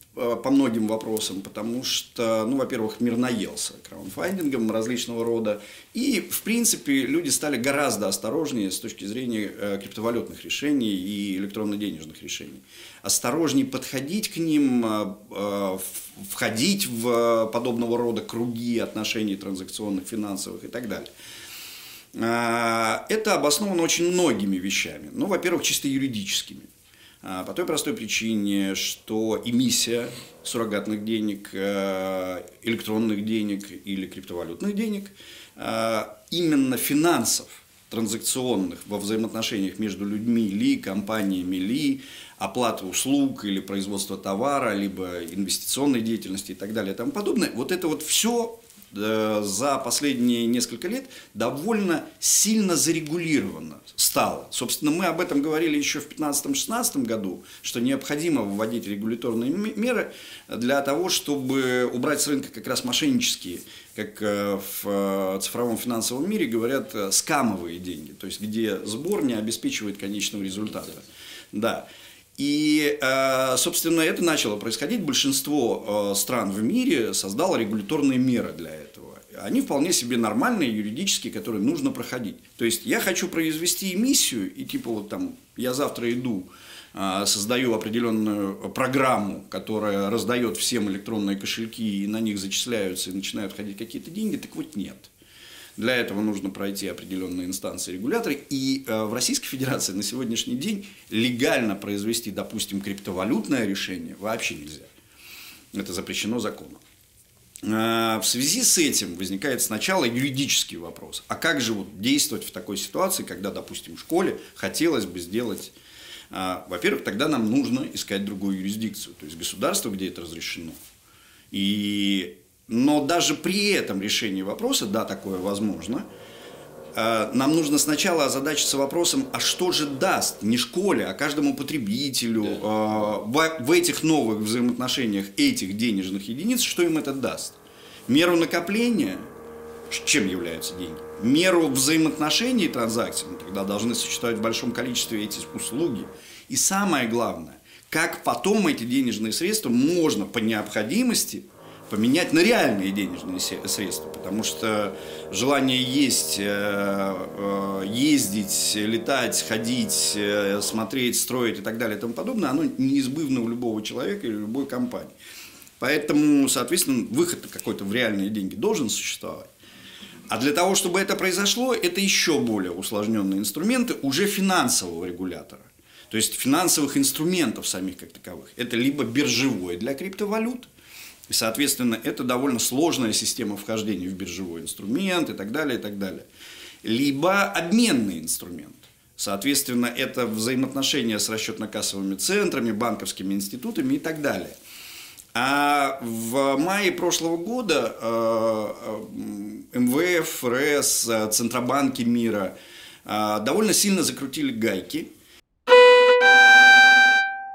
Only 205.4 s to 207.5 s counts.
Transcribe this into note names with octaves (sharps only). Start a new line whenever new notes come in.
B4
G5